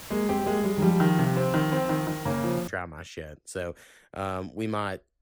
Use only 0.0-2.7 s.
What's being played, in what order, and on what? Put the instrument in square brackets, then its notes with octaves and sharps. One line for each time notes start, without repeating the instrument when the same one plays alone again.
[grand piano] G#3 [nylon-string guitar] A#3
[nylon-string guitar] C4 [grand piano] G4
[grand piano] G#3 [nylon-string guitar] A#3
[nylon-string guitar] G3 [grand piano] G#3
[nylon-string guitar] D#3
[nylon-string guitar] F3 [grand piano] G3
[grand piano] D#3
C3
C4
D#3
C4
D#3
D#3
[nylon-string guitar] C#3 [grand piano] A#3
[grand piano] F3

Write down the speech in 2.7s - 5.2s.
try my shit. So, um, we might